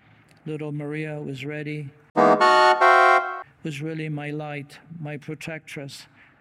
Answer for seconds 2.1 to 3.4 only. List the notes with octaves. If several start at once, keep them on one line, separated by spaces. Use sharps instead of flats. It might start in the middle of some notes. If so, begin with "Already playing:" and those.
E3 G#3 A#3 B3 D#4
F#4 D#5 F#5 A5 C#6 F6
F#4 C5 E5 F5 G5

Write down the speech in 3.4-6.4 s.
was really my light, my protectress.